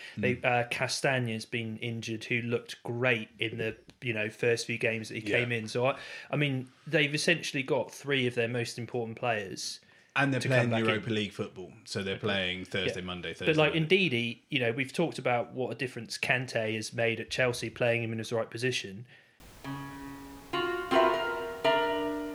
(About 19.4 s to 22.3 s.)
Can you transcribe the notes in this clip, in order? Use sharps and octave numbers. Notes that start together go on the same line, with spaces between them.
C#3
F4 F#4
C4 F4 F#4 A#4 B4 E5
A#4
D4 A#4 E5 A#5